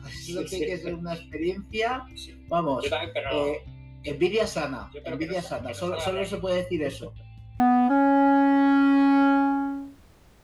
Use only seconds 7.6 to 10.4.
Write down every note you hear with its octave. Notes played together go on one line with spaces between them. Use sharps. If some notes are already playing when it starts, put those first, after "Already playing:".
Already playing: B3
C#4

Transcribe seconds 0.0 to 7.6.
Creo que es una experiencia, vamos, eh, envidia sana, envidia sana, solo, se puede decir eso.